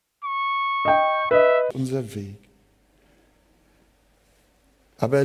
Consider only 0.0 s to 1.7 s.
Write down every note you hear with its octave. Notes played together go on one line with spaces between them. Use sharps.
C#6
D#5 G5
B4 D#5 E5